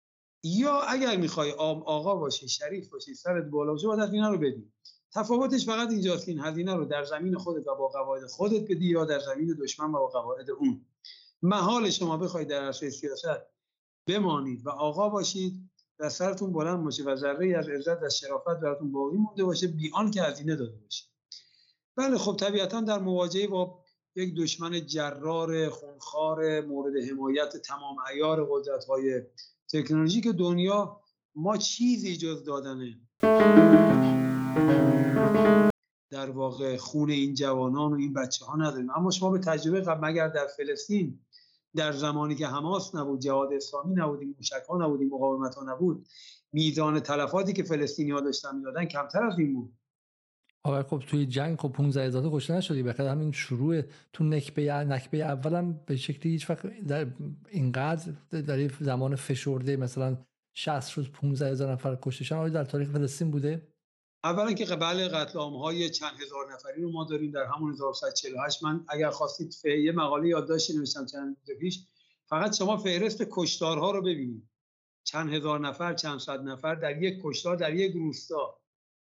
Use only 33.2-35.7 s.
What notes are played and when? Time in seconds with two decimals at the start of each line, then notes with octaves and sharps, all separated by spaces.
33.23 A3
33.40 G#3
33.57 E3
33.73 E3
33.90 C3
34.56 D#3
34.68 C#3
34.78 C3
35.16 A3
35.23 G#3
35.34 A3
35.45 G#3